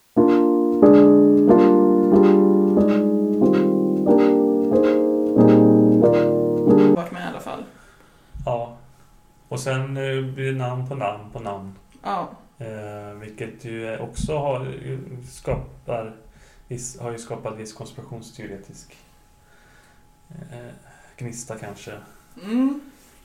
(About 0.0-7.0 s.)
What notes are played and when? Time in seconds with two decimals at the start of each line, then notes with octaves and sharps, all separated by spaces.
0.16 A#3 D4 F4
0.82 D3 G#3 D4 G#4 D5
1.47 G3 A#3 D4 F4
2.12 G3 D4 F4 G#4
2.77 G#3 D#4 G#4 D5
3.41 D#3 G3 C4 F4
4.06 A#3 D4 G4 A#4 D5
4.71 A#3 D#4 G#4 C5
5.36 A#2 G3 C4 D#4 G#4
6.01 D#3 A#3 F4 A#4 D5
6.66 D3 G3 A#3 D4 G#4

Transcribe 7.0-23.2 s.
varit med i alla fall. Ja. Och sen eh, blir det namn på namn på namn. Ja. Eh, vilket ju också har, eh, skapar, har ju skapat viss konspirationsteoretisk eh, gnista kanske. Mm.